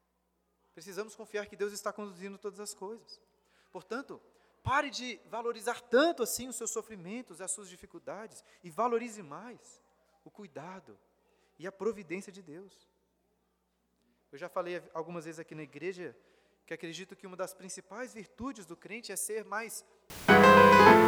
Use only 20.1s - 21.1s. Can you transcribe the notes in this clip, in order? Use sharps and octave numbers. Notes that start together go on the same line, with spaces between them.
G2 E3 G#3 F#5
C5
B4
B4
G#4
A2 F3 A3 A4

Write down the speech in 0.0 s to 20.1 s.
Precisamos confiar que Deus está conduzindo todas as coisas. Portanto, pare de valorizar tanto assim os seus sofrimentos, as suas dificuldades, e valorize mais o cuidado e a providência de Deus. Eu já falei algumas vezes aqui na igreja que acredito que uma das principais virtudes do crente é ser mais